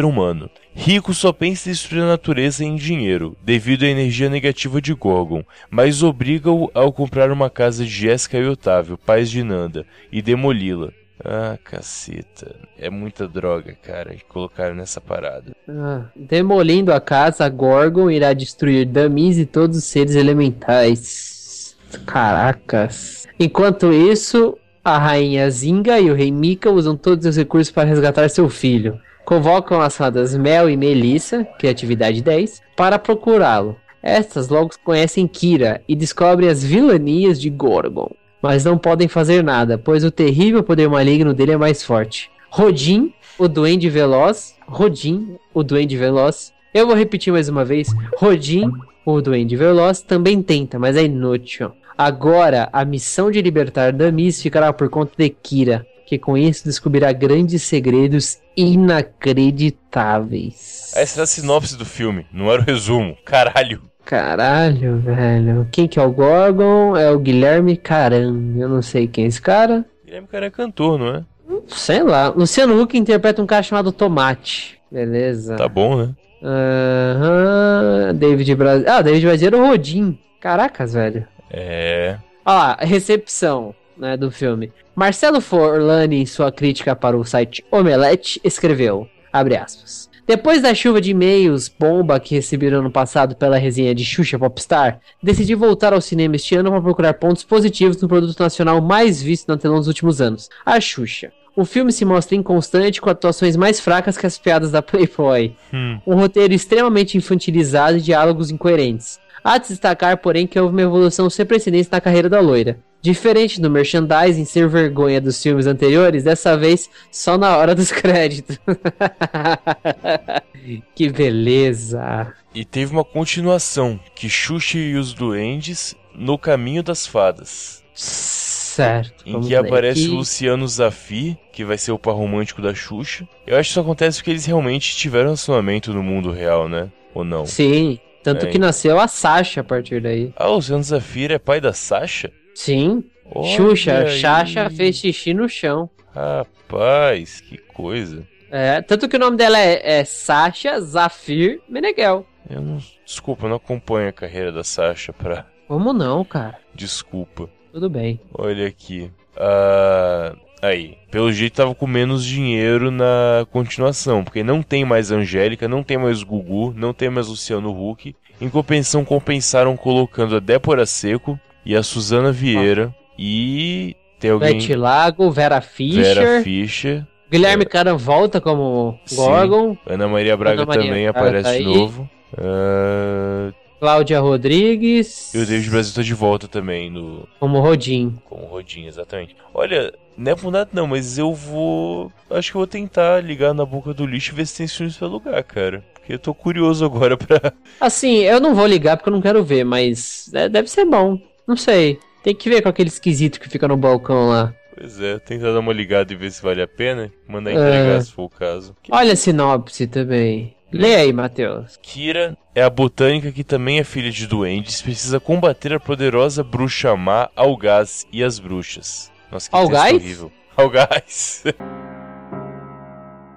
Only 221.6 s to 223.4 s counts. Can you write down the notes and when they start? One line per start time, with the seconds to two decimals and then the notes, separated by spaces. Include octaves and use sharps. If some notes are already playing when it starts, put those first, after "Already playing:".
Already playing: C#2 C#3 G3 C4 G4
222.31 C#2 C#3 G3 C4 G4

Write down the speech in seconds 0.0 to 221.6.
humano. Rico só pensa em destruir a natureza em dinheiro, devido à energia negativa de Gorgon, mas obriga-o a comprar uma casa de Jéssica e Otávio, pais de Nanda, e demoli-la. Ah, caceta. É muita droga, cara, que colocaram nessa parada. Ah, demolindo a casa, Gorgon irá destruir Damis e todos os seres elementais. Caracas. Enquanto isso, a rainha Zinga e o rei Mika usam todos os recursos para resgatar seu filho. Convocam as fadas Mel e Melissa, criatividade 10, para procurá-lo. Estas logo conhecem Kira e descobrem as vilanias de Gorgon mas não podem fazer nada, pois o terrível poder maligno dele é mais forte. Rodin, o Duende Veloz. Rodin, o Duende Veloz. Eu vou repetir mais uma vez. Rodin, o Duende Veloz, também tenta, mas é inútil. Agora, a missão de libertar Damis ficará por conta de Kira, que com isso descobrirá grandes segredos inacreditáveis. Essa é a sinopse do filme, não era o resumo. Caralho. Caralho, velho. Quem que é o Gorgon? É o Guilherme Caran. Eu não sei quem é esse cara. Guilherme Caran é cantor, não é? Sei lá. Luciano Huck interpreta um cara chamado Tomate. Beleza. Tá bom, né? Aham. Uhum. David Brasil. Ah, David Brasil era o Rodin. Caracas, velho. É. Ó, recepção né, do filme. Marcelo Forlani, em sua crítica para o site Omelete, escreveu, abre aspas, depois da chuva de e-mails bomba que receberam no passado pela resenha de Xuxa Popstar, decidi voltar ao cinema este ano para procurar pontos positivos no produto nacional mais visto na tela nos últimos anos, a Xuxa. O filme se mostra inconstante com atuações mais fracas que as piadas da Playboy. Hum. Um roteiro extremamente infantilizado e diálogos incoerentes. Há de destacar, porém, que houve uma evolução sem precedentes na carreira da loira. Diferente do merchandising ser vergonha dos filmes anteriores, dessa vez só na hora dos créditos. que beleza! E teve uma continuação, que Xuxa e os Duendes no Caminho das Fadas. Certo. Em que aparece o Luciano Zafi, que vai ser o par romântico da Xuxa. Eu acho que isso acontece porque eles realmente tiveram relacionamento no mundo real, né? Ou não? Sim. Tanto é. que nasceu a Sasha a partir daí. Ah, o Luciano Zafir é pai da Sasha? Sim. Olha Xuxa, Xaxa fez xixi no chão. Rapaz, que coisa. É, tanto que o nome dela é, é Sasha Zafir Meneghel. Eu não, desculpa, eu não acompanho a carreira da Sasha pra. Como não, cara? Desculpa. Tudo bem. Olha aqui. Uh, aí, pelo jeito tava com menos dinheiro na continuação, porque não tem mais Angélica, não tem mais Gugu, não tem mais Luciano Huck. Em compensação, compensaram colocando a Débora Seco, e a Suzana Vieira. Ah. E tem alguém. Beth Lago, Vera Fischer. Vera Fischer. Guilherme é. Caran volta como Gorgon. Sim. Ana Maria Braga Ana Maria também aparece tá de novo. Uh... Cláudia Rodrigues. E o David Brasil tá de volta também no. Como Rodin. Como Rodin, exatamente. Olha, não é por nada não, mas eu vou. Acho que eu vou tentar ligar na boca do lixo e ver se tem filmes pra alugar, cara. Porque eu tô curioso agora pra. Assim, eu não vou ligar porque eu não quero ver, mas é, deve ser bom. Não sei. Tem que ver com aquele esquisito que fica no balcão lá. Pois é, tentar dar uma ligada e ver se vale a pena. Mandar entregar é. se for o caso. Olha a sinopse também. Lê aí, Matheus. Kira é a botânica que também é filha de duendes, precisa combater a poderosa bruxa má Algaz e as bruxas. Nossa, que Algaz? horrível. Algaz!